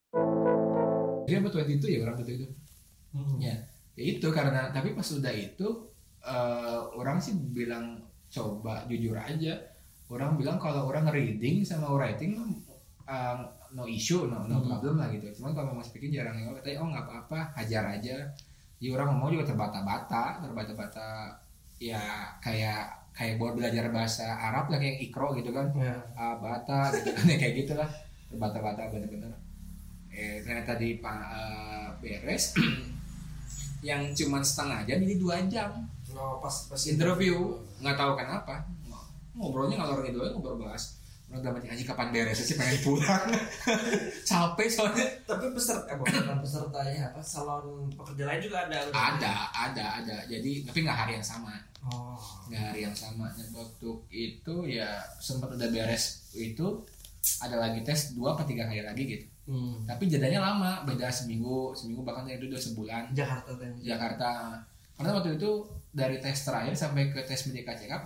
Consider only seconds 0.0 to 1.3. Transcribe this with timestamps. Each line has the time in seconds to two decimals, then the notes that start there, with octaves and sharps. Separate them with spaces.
0.15 A2 E3 A3 C4 B4
0.45 B4
0.75 A#4